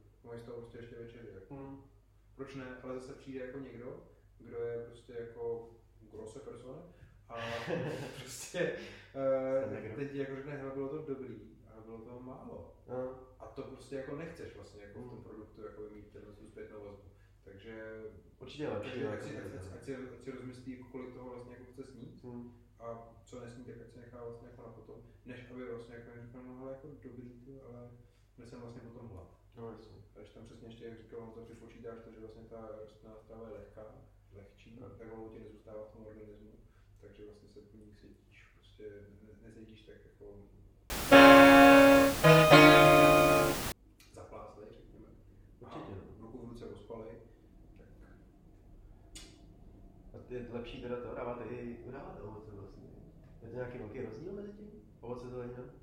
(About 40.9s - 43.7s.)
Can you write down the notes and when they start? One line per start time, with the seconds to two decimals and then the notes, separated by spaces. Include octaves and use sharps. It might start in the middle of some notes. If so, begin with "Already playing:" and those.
41.12 A#2 C#3 C#4
42.24 D#3 D#5
42.51 D3 C#4 F4